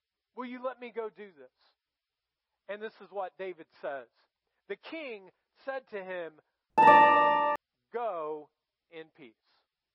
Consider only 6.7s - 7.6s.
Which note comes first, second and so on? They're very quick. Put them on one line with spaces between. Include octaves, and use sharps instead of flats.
A5 A#5 D5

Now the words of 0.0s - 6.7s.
Will you let me go do this? And this is what David says. The king said to him,